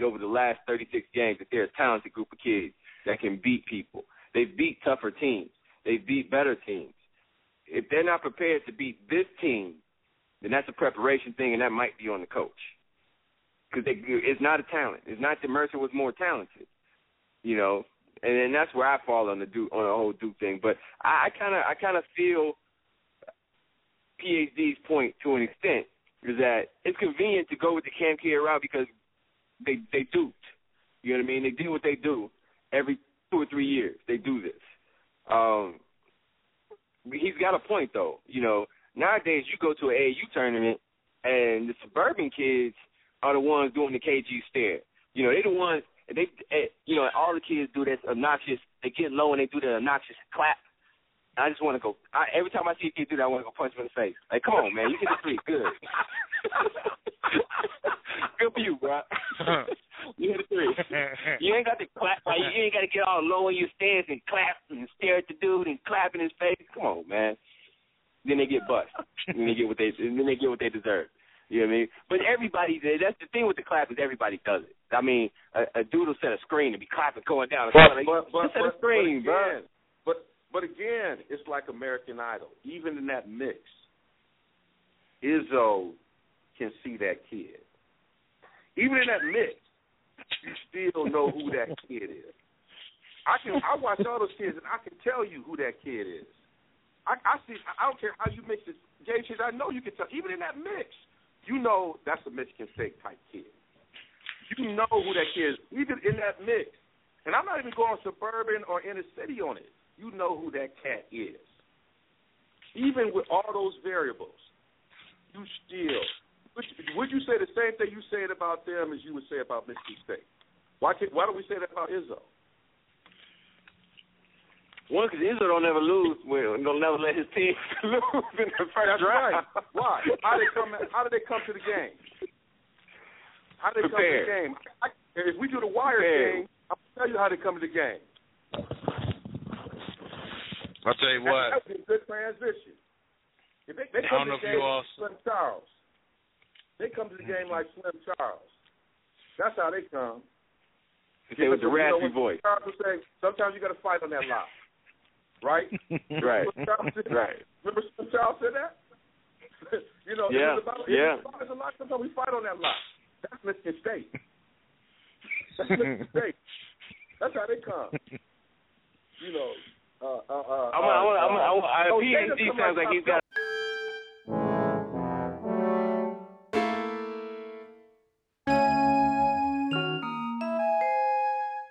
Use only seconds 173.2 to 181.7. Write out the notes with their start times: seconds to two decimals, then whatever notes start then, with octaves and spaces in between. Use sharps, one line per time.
173.36 A4 G5 G#6
174.28 A#1 A2 C#3 E3 G#3 A3
174.91 C2 F2 B2
175.43 F#3 G3 A3
176.53 A3 A#3 E4 A4
178.47 D2 C#4 E5 G#5 G#6 D#7
179.71 D#3 F#4 F6 F7
180.03 A#3 D#6
180.41 E4 E5
180.59 G#5
180.81 C5